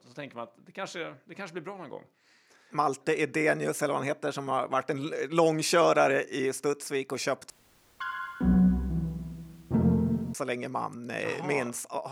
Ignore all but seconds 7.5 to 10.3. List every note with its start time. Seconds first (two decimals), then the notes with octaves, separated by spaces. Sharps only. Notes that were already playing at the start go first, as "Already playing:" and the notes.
8.00 C6 F6 F#6 G#6
8.41 C2 F#3 B3
8.90 E3
9.71 F2 C3 D#3 F3 A3 A#3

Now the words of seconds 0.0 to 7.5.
Så tänker man att det kanske, det kanske blir bra någon gång. Malte Edenius, eller vad han heter, som har varit en långkörare i Studsvik och köpt